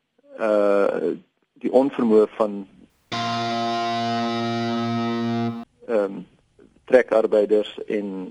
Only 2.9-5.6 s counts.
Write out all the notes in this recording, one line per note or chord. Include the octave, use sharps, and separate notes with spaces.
A#2 F4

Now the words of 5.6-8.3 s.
ehm um, trekarbeiders en